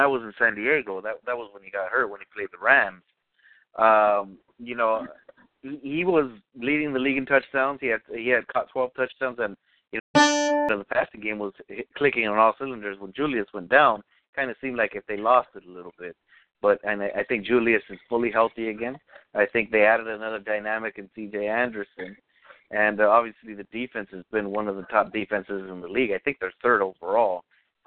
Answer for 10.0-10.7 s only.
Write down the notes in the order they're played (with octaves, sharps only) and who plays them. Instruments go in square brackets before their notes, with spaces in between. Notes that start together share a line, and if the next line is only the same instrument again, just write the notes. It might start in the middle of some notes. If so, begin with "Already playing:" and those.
[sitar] D4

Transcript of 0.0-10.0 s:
I was in San Diego, that that was when he got hurt when he played the Rams. Um, you know, he, he was leading the league in touchdowns. He had he had caught twelve touchdowns, and you